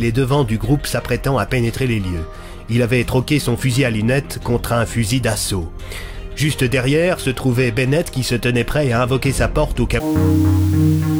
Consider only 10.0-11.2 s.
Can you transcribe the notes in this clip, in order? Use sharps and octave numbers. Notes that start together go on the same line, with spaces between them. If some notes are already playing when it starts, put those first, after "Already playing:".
Already playing: D#3 D#4
F#2
F#2
D#3
D#3